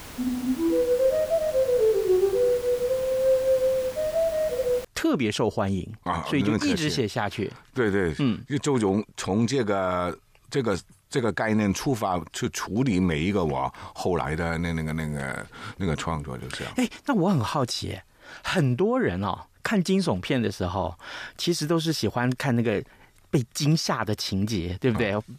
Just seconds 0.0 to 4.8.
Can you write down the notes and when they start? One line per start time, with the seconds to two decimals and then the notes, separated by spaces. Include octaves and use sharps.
0.18 B3
0.25 C4
0.30 B3
0.45 C4
0.58 E4
0.71 B4
0.85 B4
0.98 C5
1.12 D#5
1.30 E5
1.40 D#5
1.53 C5
1.66 B4
1.79 A4
1.94 G4
2.06 F#4
2.20 G4
2.34 B4
2.61 B4
2.78 B4
2.88 C5
3.96 D#5
4.13 E5
4.31 D#5
4.51 B4
4.57 C5
4.64 B4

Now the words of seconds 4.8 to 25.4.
特别受欢迎啊所以就一直写下去。对对，嗯，就从从这个这个这个概念出发去处理每一个我后来的那那个那个那个创作，就这样。哎，那我很好奇，很多人哦看惊悚片的时候，其实都是喜欢看那个被惊吓的情节，对不对？